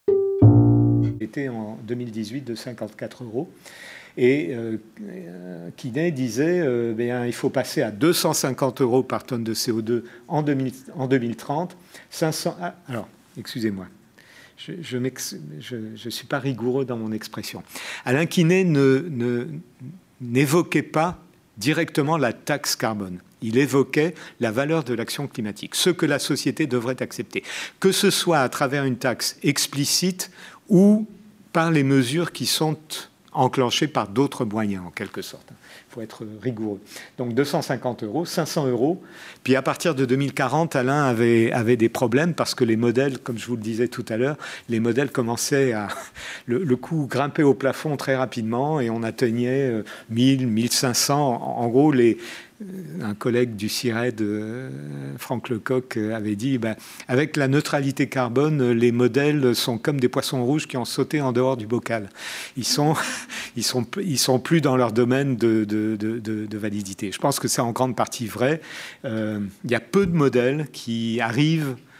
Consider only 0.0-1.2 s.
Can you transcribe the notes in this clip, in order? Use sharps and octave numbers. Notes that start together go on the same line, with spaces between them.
G4
A#1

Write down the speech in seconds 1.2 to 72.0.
était en 2018 de 54 euros. Et euh, Quinet disait euh, ben, il faut passer à 250 euros par tonne de CO2 en, 2030. 500, ah, alors, excusez-moi. Je ne suis pas rigoureux dans mon expression. Alain Quinet n'évoquait pas directement la taxe carbone. Il évoquait la valeur de l'action climatique, ce que la société devrait accepter, que ce soit à travers une taxe explicite ou par les mesures qui sont enclenché par d'autres moyens, en quelque sorte. Être rigoureux. Donc 250 euros, 500 euros. Puis à partir de 2040, Alain avait, avait des problèmes parce que les modèles, comme je vous le disais tout à l'heure, les modèles commençaient à... Le, coût grimpait au plafond très rapidement et on atteignait 1000, 1500. En, en gros, les, un collègue du CIRED, euh, Franck Lecoq, euh, avait dit ben, avec la neutralité carbone, les modèles sont comme des poissons rouges qui ont sauté en dehors du bocal. Ils sont, ils sont, ils sont plus dans leur domaine de, validité. Je pense que c'est en grande partie vrai. Euh, il y a peu de modèles qui arrivent